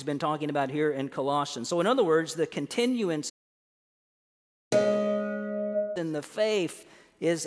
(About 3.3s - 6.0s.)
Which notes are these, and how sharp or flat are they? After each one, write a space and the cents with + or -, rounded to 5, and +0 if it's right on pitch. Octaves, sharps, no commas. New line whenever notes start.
G#3 +0 C#4 +0